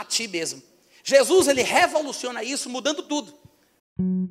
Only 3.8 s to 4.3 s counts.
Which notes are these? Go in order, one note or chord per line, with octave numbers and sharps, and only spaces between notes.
F#3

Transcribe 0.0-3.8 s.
ti mesmo. Jesus, ele revoluciona isso, mudando tudo.